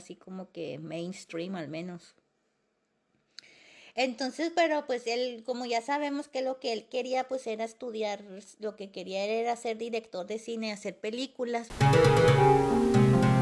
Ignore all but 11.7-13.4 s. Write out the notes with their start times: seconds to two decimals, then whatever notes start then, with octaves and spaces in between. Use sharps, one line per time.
11.80 C#3 G#4
11.93 E3 A#4
12.04 C#3 G#4
12.17 E3
12.23 C#3 G#4
12.38 G4
12.70 A#3
12.76 C4
12.94 C3 G#3
13.13 F3
13.22 C3